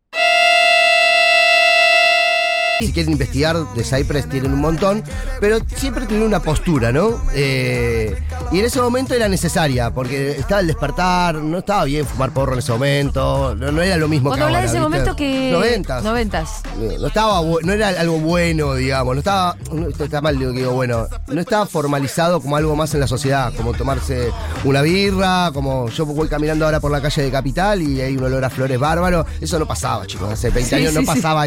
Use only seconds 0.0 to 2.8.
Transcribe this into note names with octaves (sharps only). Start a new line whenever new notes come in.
E5 F5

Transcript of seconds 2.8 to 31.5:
que si quieren investigar de Cypress tienen un montón, pero siempre tienen una postura, ¿no? Eh, y en ese momento era necesaria, porque estaba el despertar, no estaba bien fumar porro en ese momento, no, no era lo mismo Cuando que hablas de ahora, ese ¿viste? momento que. Noventas. Noventas. No estaba no era algo bueno, digamos, no estaba, no, está mal que digo bueno, no estaba formalizado como algo más en la sociedad, como tomarse una birra, como yo voy caminando ahora por la calle de Capital y hay un olor a flores bárbaro, eso no pasaba, chicos, hace 20 Sí, años no sí. pasaba